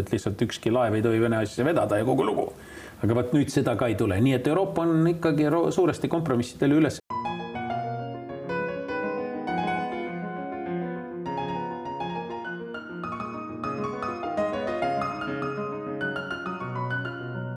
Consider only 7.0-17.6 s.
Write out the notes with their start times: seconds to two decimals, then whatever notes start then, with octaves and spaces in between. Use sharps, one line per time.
7.10 A#2 B5
7.24 F3 G#5
7.40 A#3 G#5
7.54 A#2 F#5
7.70 B2 F5
7.84 A#3
7.99 C#4
8.14 F4
8.29 C#3 C#5
8.44 F3
8.49 B4
8.58 G#3
8.68 C#5
8.74 C#4
8.88 D#3 B4
9.03 G#3
9.17 B3
9.33 D#3
9.47 F3 F#5
9.58 G#5
9.63 G#3 F#5
9.77 B3
9.92 F4
10.07 F3
10.22 G#3
10.36 C#4
10.52 F4
10.66 F3
10.81 B3
10.96 F4
11.11 F3
11.26 C#3 A#5
11.37 F3 G#5
11.48 A#5
11.55 B3
11.70 F4
11.85 C#3 A#5
12.00 F3 G#5
12.09 A#5
12.15 A#3 G#5
12.29 F4 A#5
12.45 F3 F#6
12.60 A#3
12.74 D#4 F6
12.89 F3
13.04 A#2 D#6
13.12 C#6
13.19 G#3 D#6
13.34 D#4
13.49 A#2
13.64 C#3 D#6
13.78 G#3
13.84 C#6
13.93 B3
14.02 D#6
14.08 F4
14.23 D#3 F5
14.37 G#3 D#5
14.52 B3 C#5
14.67 F4 D#5
14.82 C#3 F5
14.97 G#3 D#6
15.11 D#4
15.21 F6
15.27 C#3
15.42 C#3 D#6
15.57 G#3
15.72 D#4
15.86 C#3
16.01 F#3 F#6
16.15 C#4 F6
16.31 F4 F6
16.45 F#3 D#6
16.60 B2 C#6
16.75 F#3 B5
16.91 C#4 F#6
17.05 F4 F6
17.20 B2
17.35 F#3